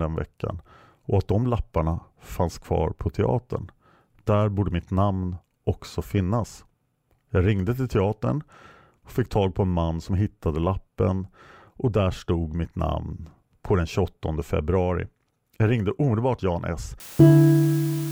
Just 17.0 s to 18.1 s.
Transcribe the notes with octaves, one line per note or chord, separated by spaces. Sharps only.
D3 E4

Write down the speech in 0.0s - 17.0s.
den veckan och att de lapparna fanns kvar på teatern. Där borde mitt namn också finnas. Jag ringde till teatern och fick tag på en man som hittade lappen och där stod mitt namn på den 28 februari. Jag ringde omedelbart Jan S